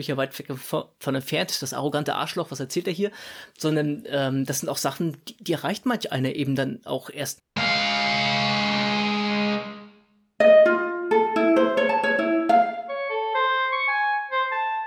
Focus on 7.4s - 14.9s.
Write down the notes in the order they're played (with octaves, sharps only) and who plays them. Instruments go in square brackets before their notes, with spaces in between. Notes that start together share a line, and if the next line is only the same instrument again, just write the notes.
[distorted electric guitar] G#3 F5
[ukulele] D#5
F4
A4
E4
C5
C#5
A5
C#5
E4
F5
[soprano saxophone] C#5
A4
C5
C#6
G#5
C5
A5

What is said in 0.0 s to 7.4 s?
ich ja weit weg von entfernt, das arrogante Arschloch, was erzählt er hier? Sondern ähm, das sind auch Sachen, die, die erreicht manch einer eben dann auch erst